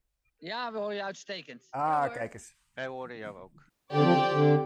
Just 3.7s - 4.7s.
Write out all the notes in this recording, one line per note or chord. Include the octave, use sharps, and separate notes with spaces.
D3 C4 G4 D5 G5
F3
D3
D3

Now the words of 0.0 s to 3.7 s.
Ja, we horen je uitstekend. Ah, hoor. kijk eens. Wij horen jou ook.